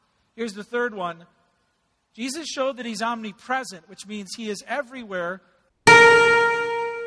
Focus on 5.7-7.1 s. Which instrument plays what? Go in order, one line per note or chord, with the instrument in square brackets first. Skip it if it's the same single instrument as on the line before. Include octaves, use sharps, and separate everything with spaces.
[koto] A#4